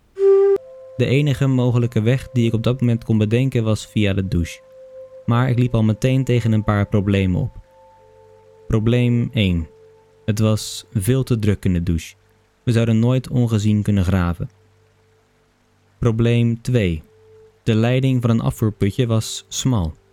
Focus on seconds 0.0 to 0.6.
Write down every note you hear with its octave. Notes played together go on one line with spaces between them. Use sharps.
G4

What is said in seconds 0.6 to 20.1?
De enige mogelijke weg die ik op dat moment kon bedenken was via de douche. Maar ik liep al meteen tegen een paar problemen op. Probleem 1. Het was veel te druk in de douche. We zouden nooit ongezien kunnen graven. Probleem 2. De leiding van een afvoerputje was smal.